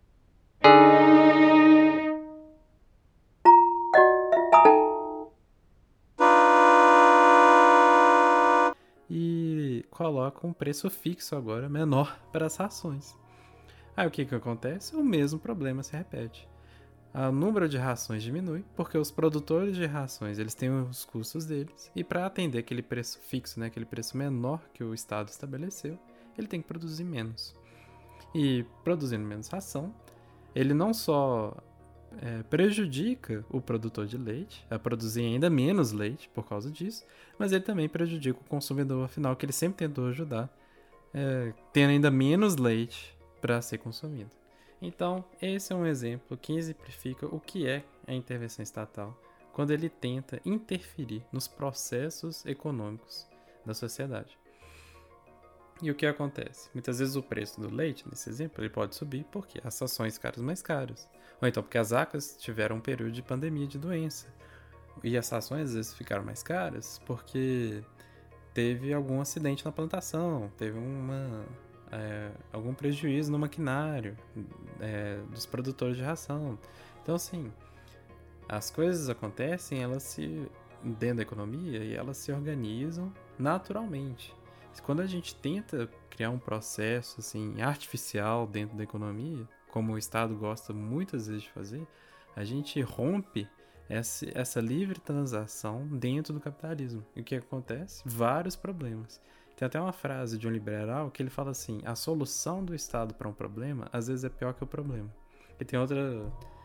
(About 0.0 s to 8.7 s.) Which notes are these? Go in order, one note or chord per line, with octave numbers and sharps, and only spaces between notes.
D3 D#4 G#4
F4 A#5
F#4 D5 D#5 F#5
F4 E5
E5 G#5 A#5 B5 D#6
D#4 A4 G5 A5
D4 D#4 F4 B4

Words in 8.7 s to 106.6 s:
e coloca um preço fixo agora, menor para as rações. Aí o que, que acontece? O mesmo problema se repete. O número de rações diminui porque os produtores de rações eles têm os custos deles e para atender aquele preço fixo, né, aquele preço menor que o Estado estabeleceu, ele tem que produzir menos. E produzindo menos ração, ele não só é, prejudica o produtor de leite a produzir ainda menos leite por causa disso, mas ele também prejudica o consumidor, afinal, que ele sempre tentou ajudar, é, tendo ainda menos leite para ser consumido. Então, esse é um exemplo que exemplifica o que é a intervenção estatal quando ele tenta interferir nos processos econômicos da sociedade. E o que acontece? Muitas vezes o preço do leite, nesse exemplo, ele pode subir porque as ações ficaram mais caras. Ou então porque as vacas tiveram um período de pandemia de doença. E as ações às vezes ficaram mais caras porque teve algum acidente na plantação, teve uma, é, algum prejuízo no maquinário é, dos produtores de ração. Então, assim, as coisas acontecem, elas se dentro da economia e elas se organizam naturalmente. Quando a gente tenta criar um processo assim artificial dentro da economia, como o Estado gosta muitas vezes de fazer, a gente rompe essa, essa livre transação dentro do capitalismo. E o que acontece? Vários problemas. Tem até uma frase de um liberal que ele fala assim: a solução do Estado para um problema às vezes é pior que o problema. E tem outra,